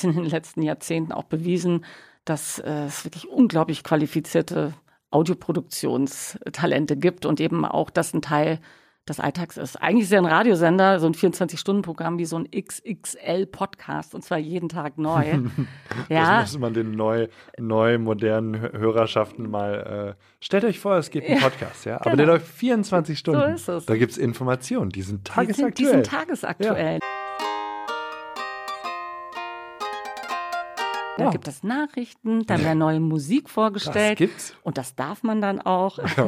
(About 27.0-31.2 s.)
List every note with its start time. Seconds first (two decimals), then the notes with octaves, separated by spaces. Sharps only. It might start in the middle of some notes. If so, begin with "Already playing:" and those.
Already playing: G4 C5 D#5
27.39 D#4 G#4 C5
27.88 D#4 A#4 D5
28.12 D#6
28.36 G4 C5 D#5 D6
28.68 D6
28.84 F4 C5 D#5 D#6
29.32 F4 A#4 D#5
29.80 G#4 C5 D#5 D#6
29.93 G#5
30.05 G5
30.17 G5
30.23 F5
30.28 F4 G#4 C5 D#5 G5
30.52 F5
30.77 G4 A#4 D#5 G5
30.94 G#5